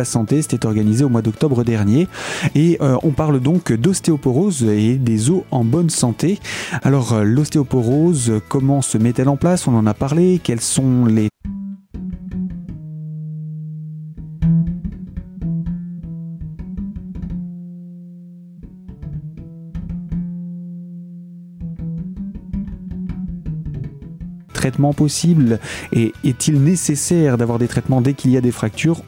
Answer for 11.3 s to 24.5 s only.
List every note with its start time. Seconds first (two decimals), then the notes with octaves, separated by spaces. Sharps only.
11.45 G3
11.94 F#3
12.13 F#3
12.31 F#3
12.50 F3
12.69 D#3
14.18 D#3
14.42 E3
14.67 F3
14.85 G3
14.92 F#3
15.07 F3
15.17 F#3
15.41 E3
15.66 F3
16.03 E3
16.41 D#3
16.59 F#3
16.77 G3
16.96 F#3
17.15 F3
17.22 F#3
17.30 F3
18.63 F#3
18.88 D3
19.02 E3
19.13 D#3
19.37 E3
19.75 F3
19.82 F#3
19.89 F3
20.12 F3
21.60 E3
21.79 E3
21.98 F#3
22.16 G3
22.35 F#3
22.53 G3
22.67 G3
22.72 F#3
22.91 F#3
23.09 F#3
23.28 F3
23.46 D#3
23.65 D3
23.74 C3
23.84 C#3
24.02 E3
24.20 F3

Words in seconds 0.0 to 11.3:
santé. C'était organisé au mois d'octobre dernier. Et euh, on parle donc d'ostéoporose et des os en bonne santé. Alors, euh, l'ostéoporose, comment se met-elle en place? On en a parlé. Quels sont les